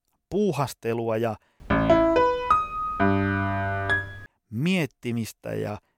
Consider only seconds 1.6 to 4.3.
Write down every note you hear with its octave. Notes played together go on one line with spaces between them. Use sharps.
A1
E4
B4
D#6
G2
G#6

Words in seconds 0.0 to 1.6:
puuhastelua ja